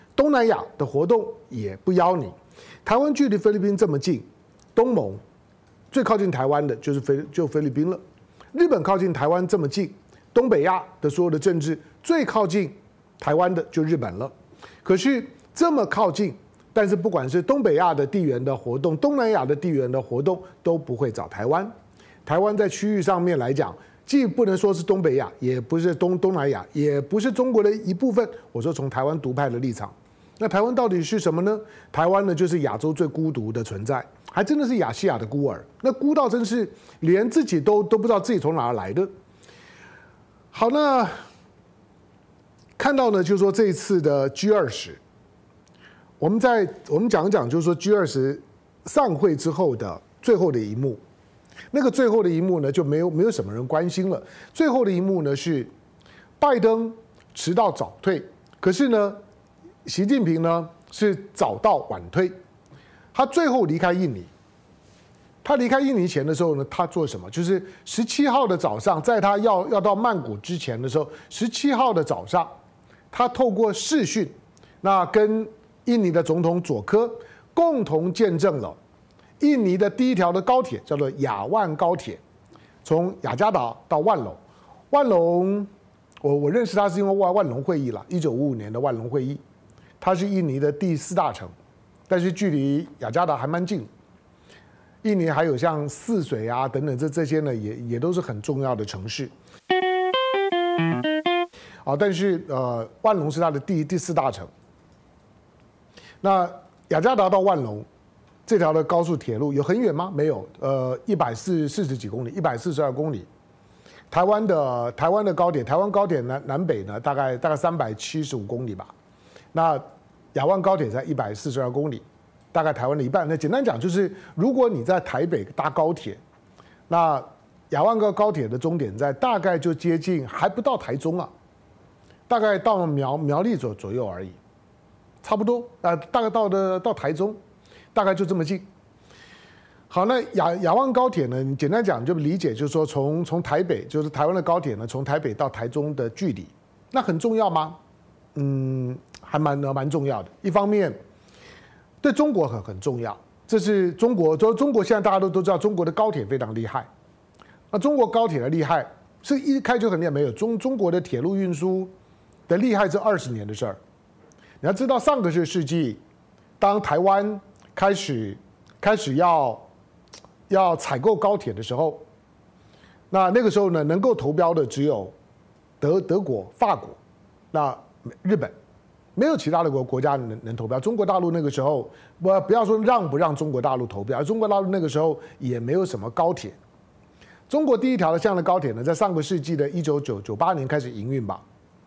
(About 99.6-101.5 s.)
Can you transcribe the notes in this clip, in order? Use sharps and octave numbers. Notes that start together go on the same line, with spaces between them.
F#4
F#4
C5
G4
F4
E3
B2
D#4
F4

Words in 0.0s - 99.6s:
东南亚的活动也不邀你。台湾距离菲律宾这么近，东盟最靠近台湾的就是菲就菲律宾了。日本靠近台湾这么近，东北亚的所有的政治最靠近台湾的就日本了。可是这么靠近。但是不管是东北亚的地缘的活动，东南亚的地缘的活动都不会找台湾。台湾在区域上面来讲，既不能说是东北亚，也不是东东南亚，也不是中国的一部分。我说从台湾独派的立场，那台湾到底是什么呢？台湾呢，就是亚洲最孤独的存在，还真的是亚细亚的孤儿。那孤到真是连自己都都不知道自己从哪儿来的。好，那 看到呢，就是说这一次的 G 二十。我们在我们讲讲，就是说 G 二十 散会之后的最后的一幕，那个最后的一幕呢，就没有没有什么人关心了。最后的一幕呢是拜登迟到早退，可是呢，习近平呢是早到晚退。他最后离开印尼，他离开印尼前的时候呢，他做什么？就是十七号的早上，在他要要到曼谷之前的时候，十七号的早上，他透过视讯，那跟。印尼的总统佐科共同见证了印尼的第一条的高铁，叫做雅万高铁，从雅加达到万隆。万隆，我我认识他是因为万万隆会议了，一九五五年的万隆会议，它是印尼的第四大城，但是距离雅加达还蛮近。印尼还有像泗水啊等等这这些呢，也也都是很重要的城市